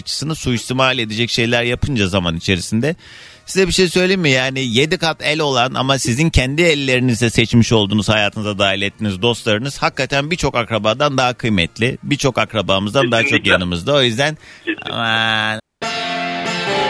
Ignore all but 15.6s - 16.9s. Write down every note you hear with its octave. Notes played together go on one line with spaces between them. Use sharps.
F2 A3 F5
F3 A3
G#2 C3 F#3 G3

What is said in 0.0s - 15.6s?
açısını suistimal edecek şeyler yapınca zaman içerisinde Size bir şey söyleyeyim mi? Yani 7 kat el olan ama sizin kendi ellerinizle seçmiş olduğunuz hayatınıza dahil ettiğiniz dostlarınız hakikaten birçok akrabadan daha kıymetli. Birçok akrabamızdan daha çok Kesinlikle. yanımızda. O yüzden Kesinlikle. aman